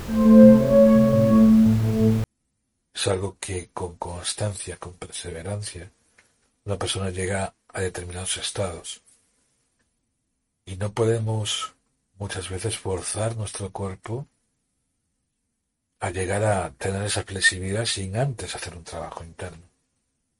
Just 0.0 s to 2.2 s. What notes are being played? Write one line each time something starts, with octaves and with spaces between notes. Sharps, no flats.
A3 C5
A3
C3
A3 C#5
A3
C3
A2 C#5
A3
A3
A2
A3
A2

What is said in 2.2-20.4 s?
Es algo que con constancia, con perseverancia, una persona llega a determinados estados. Y no podemos muchas veces forzar nuestro cuerpo a llegar a tener esa flexibilidad sin antes hacer un trabajo interno.